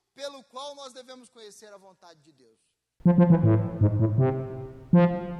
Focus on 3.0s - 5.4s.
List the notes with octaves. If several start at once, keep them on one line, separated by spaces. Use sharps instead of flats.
F3
F3
E3
A2
G#2
A2
C3
F3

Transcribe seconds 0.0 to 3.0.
pelo qual nós devemos conhecer a vontade de Deus.